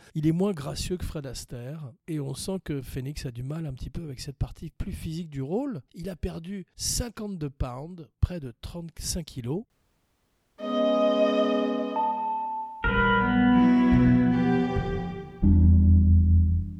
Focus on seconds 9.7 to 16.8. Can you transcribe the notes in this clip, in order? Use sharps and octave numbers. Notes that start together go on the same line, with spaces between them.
G#3 B3 C#4 D#5
A5
A#1 F#3 G3 A#4 B4
B3
F#3 E4
B2 F3
D#2 G4
D3 F3
F1 E2 G3 D4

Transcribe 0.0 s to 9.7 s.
Il est moins gracieux que Fred Astaire, et on sent que Phoenix a du mal un petit peu avec cette partie plus physique du rôle. Il a perdu 52 pounds, près de 35 kilos.